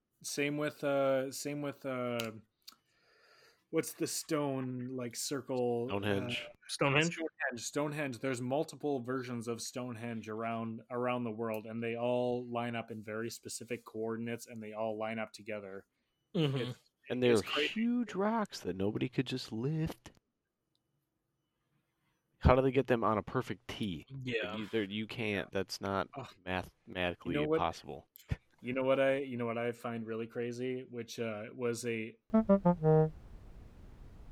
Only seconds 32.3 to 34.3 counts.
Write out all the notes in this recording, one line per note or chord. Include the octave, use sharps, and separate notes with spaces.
A3
G3
F3
D#3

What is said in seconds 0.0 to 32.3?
Same with uh same with uh what's the stone like circle Stonehenge. uh, stonehenge Stonehenge. Stonehenge. There's multiple versions of Stonehenge around around the world, and they all line up in very specific coordinates, and they all line up together. Mhm. It's- and they're huge rocks that nobody could just lift. How do they get them on a perfect T? yeah You, you can't. That's not Ugh. mathematically You know possible. You know what I you know what I find really crazy, which uh, was a